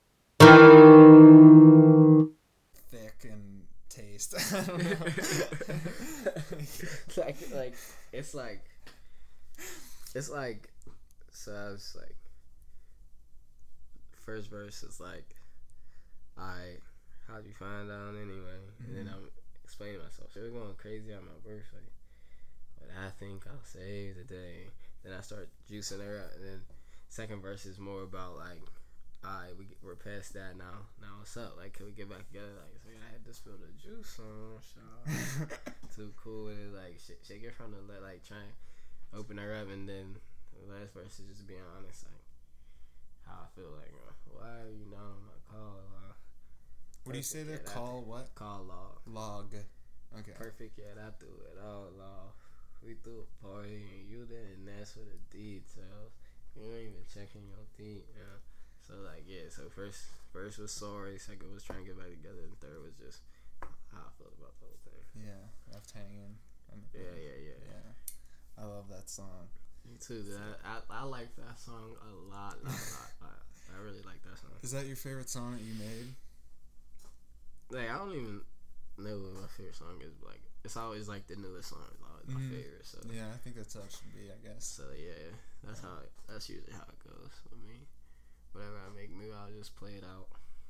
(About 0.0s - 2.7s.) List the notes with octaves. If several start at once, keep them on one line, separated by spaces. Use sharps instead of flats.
D#3 E3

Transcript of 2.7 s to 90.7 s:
thick and taste. I don't know. Like like it's like it's like so I was like first verse is like I how'd you find out anyway? And then I'm explaining myself. So we're going crazy on my birthday. But I think I'll save the day. Then I start juicing her up and then second verse is more about like Alright, we, we're past that now. Now what's up? Like, can we get back together? Like, so I had to spill the juice on, too cool with it. Like sh- shake it from the le- like try and open her up, and then the last verse is just being honest, like how I feel. Like uh, why are you not on my call? Uh, what do you say there? Yeah, Call what? call log. Log. Okay. Perfect. Yeah, I threw it all off. We threw a party and you didn't ask for the details. You ain't even checking your feet. Yeah. So like yeah. So first first was sorry. Second was trying to get back together, and third was just how I felt about the whole thing. Yeah, left hanging. Yeah, yeah, yeah. Yeah. I love that song. Me too. dude. I, I, I like that song a lot. lot, lot. I, I really like that song. Is that your favorite song that you made? Like I don't even know what my favorite song is. But like, it's always like the newest song is always my Mhm. favorite. So Yeah, I think that's how it should be. I guess. So yeah, that's how it, that's usually how it goes with me. Whatever I make new, I'll just play it out.